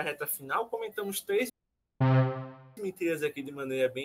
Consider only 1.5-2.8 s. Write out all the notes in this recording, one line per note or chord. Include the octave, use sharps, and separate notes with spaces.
C3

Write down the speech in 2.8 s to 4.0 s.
mentiras aqui de maneira bem